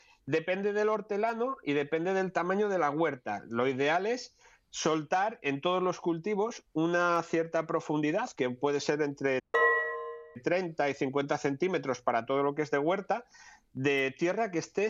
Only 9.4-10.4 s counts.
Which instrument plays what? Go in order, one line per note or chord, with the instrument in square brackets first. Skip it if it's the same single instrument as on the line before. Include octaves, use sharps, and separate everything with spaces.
[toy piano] A#4 D#5 F5 C6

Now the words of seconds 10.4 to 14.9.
30 y 50 centímetros para todo lo que es de huerta, de tierra que esté